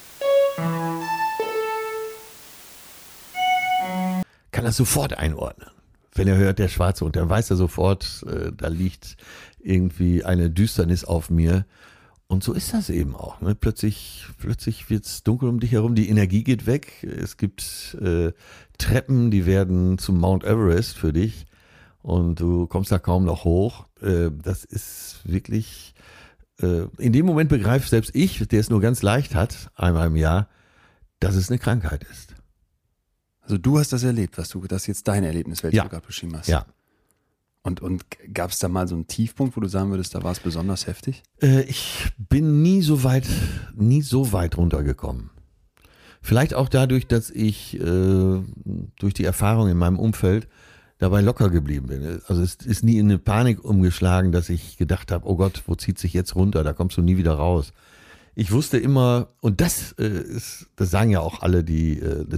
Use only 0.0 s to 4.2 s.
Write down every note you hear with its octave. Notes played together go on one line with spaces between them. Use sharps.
C#5
E3
A5
A4
F#5
F#3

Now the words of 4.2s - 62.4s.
kann das sofort einordnen. Wenn er hört, der schwarze Hund, dann weiß er sofort, äh, da liegt irgendwie eine Düsternis auf mir. Und so ist das eben auch. Ne? Plötzlich, plötzlich wird's dunkel um dich herum, die Energie geht weg. Es gibt äh, Treppen, die werden zum Mount Everest für dich und du kommst da kaum noch hoch. Äh, das ist wirklich, äh, in dem Moment begreift selbst ich, der es nur ganz leicht hat, einmal im Jahr, dass es eine Krankheit ist. Also du hast das erlebt, was du, das ist jetzt dein Erlebnis, welches Ja. du gerade beschrieben hast. Ja. Und, und gab es da mal so einen Tiefpunkt, wo du sagen würdest, da war es besonders heftig? Äh, ich bin nie so weit, nie so weit runtergekommen. Vielleicht auch dadurch, dass ich äh, durch die Erfahrung in meinem Umfeld dabei locker geblieben bin. Also es ist nie in eine Panik umgeschlagen, dass ich gedacht habe, oh Gott, wo zieht sich jetzt runter? Da kommst du nie wieder raus. Ich wusste immer, und das äh, ist, das sagen ja auch alle, die äh, eine